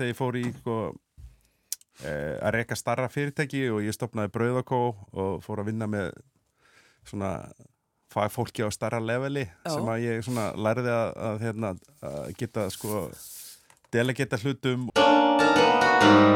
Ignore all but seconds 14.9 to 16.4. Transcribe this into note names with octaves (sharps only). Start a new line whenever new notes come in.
A#3 C#4 D4
D#4 A#4 A5
A#3 B3
F#4
G#2 G3 D#4 E4 A#4 B5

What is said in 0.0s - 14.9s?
þegar ég fór í sko, eh, að reyka starra fyrirtæki og ég stopnaði brauðakó og fór að vinna með svona fagfólki á starra leveli Já. sem að ég svona lærði að, að, hérna, að geta sko delegeta hlutum